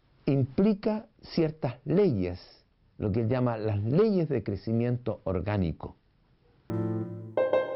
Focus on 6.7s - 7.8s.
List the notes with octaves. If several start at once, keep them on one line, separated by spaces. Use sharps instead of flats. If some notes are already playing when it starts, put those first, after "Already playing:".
Already playing: A2 F3 D4
C5
C5